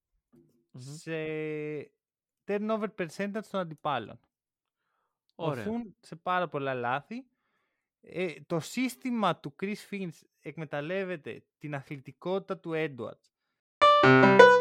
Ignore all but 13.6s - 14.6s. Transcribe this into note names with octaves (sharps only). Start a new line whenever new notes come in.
D5
C3
G3
B4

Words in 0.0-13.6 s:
mm-hmm. σε turnover percentage των αντιπάλων. Ωραία. Ωθούν σε πάρα πολλά λάθη. Ε, το σύστημα του Chris Finch εκμεταλλεύεται την αθλητικότητα του Edwards,